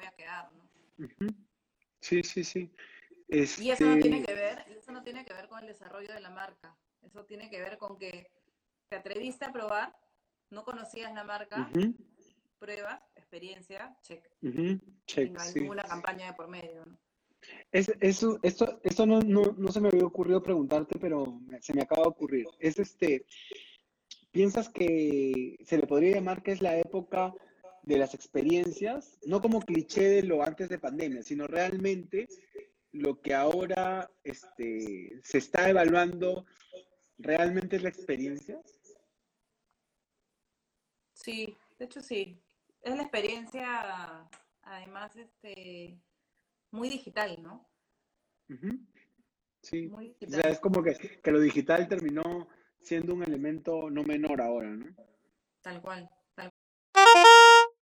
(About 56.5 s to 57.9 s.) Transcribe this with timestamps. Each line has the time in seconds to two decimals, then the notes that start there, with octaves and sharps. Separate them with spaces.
56.96 G4
57.05 A#4
57.15 F4
57.24 A#4